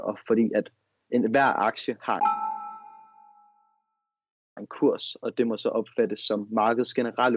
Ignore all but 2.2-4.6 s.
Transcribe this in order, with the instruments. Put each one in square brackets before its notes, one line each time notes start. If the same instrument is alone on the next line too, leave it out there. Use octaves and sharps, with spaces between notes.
[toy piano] G#5 A5 E6